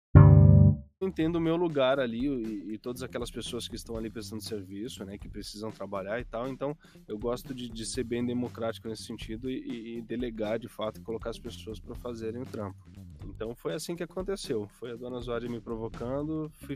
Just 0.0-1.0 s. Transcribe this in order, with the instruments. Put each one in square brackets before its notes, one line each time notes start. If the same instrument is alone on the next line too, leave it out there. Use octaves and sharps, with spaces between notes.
[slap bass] D2 G2 C3 G3